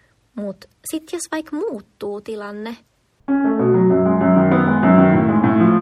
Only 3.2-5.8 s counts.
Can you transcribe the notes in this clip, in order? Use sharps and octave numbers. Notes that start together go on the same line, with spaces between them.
C#4
A3
B2
F#3
F#2
G#3
F#2
D#3
B3
G#3
F#2
D#3
A2
G#3
A2
F3